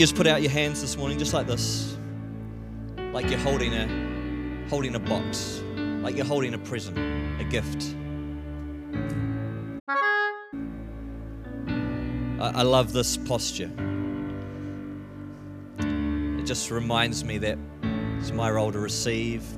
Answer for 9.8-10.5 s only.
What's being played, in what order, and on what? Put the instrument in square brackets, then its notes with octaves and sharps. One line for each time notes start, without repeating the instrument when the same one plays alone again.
[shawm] C#4
C#5
G#4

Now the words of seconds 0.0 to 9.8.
you just put out your hands this morning, just like this, like you're holding a holding a box, like you're holding a present, a gift.